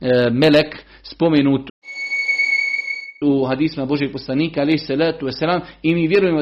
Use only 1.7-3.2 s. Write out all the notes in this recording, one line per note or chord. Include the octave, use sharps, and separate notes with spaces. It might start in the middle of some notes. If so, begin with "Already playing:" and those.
C#7